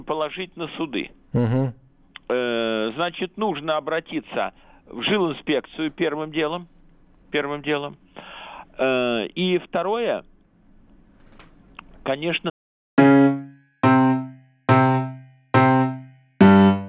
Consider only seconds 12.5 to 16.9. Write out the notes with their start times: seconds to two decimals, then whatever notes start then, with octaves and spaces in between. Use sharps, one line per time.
12.98 C#3 C#4
13.83 C3 C4
14.69 C3 C4
15.54 C3 C4
16.41 G2 G3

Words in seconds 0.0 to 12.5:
положить на суды. Угу. Э, значит, нужно обратиться в жилинспекцию первым делом, первым делом. Э, и второе, конечно,